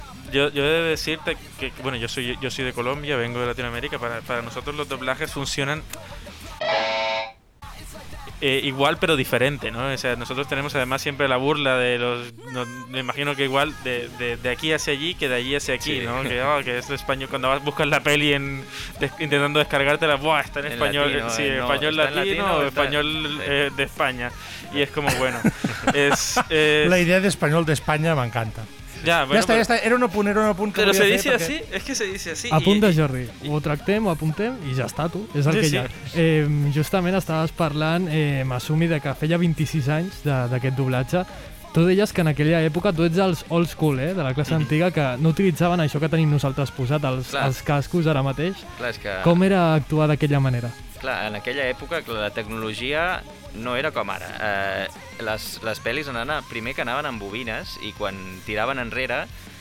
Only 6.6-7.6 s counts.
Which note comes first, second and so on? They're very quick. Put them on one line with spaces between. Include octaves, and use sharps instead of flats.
D#5 E5 G#5 C#5 G5